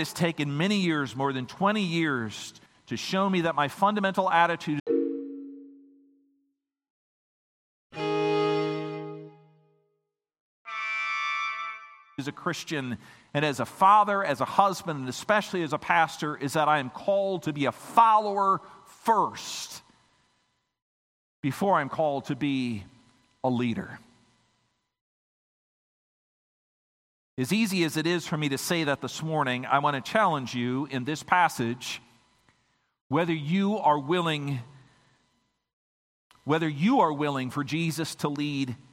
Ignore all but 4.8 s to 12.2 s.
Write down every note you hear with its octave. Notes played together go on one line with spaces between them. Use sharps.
C#4 E4 F#4 A4 A#4
D#3 G#4
A3 D6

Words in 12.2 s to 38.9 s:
as a Christian and as a father, as a husband, and especially as a pastor is that I am called to be a follower first before I'm called to be a leader. As easy as it is for me to say that this morning, I want to challenge you in this passage whether you are willing whether you are willing for Jesus to lead